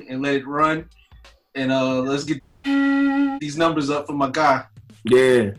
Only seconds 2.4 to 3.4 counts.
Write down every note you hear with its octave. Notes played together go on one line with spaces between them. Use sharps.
C#4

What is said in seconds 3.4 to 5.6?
these numbers up for my guy. Yeah,